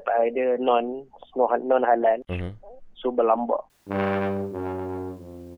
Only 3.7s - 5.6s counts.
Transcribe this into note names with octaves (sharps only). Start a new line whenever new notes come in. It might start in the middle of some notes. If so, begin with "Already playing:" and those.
G2
F#2
F2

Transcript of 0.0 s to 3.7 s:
dapat ada non non halal. Hmm. So berlambak